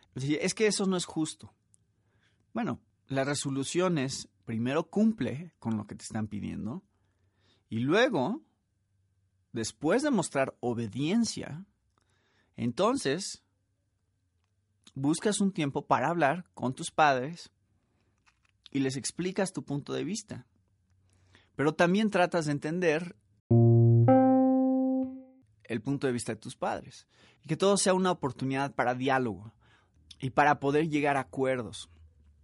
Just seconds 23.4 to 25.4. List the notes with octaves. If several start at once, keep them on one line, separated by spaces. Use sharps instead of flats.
A#2
C4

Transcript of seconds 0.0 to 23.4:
Es que eso no es justo. Bueno, las resoluciones primero cumple con lo que te están pidiendo y luego, después de mostrar obediencia, entonces buscas un tiempo para hablar con tus padres y les explicas tu punto de vista. Pero también tratas de entender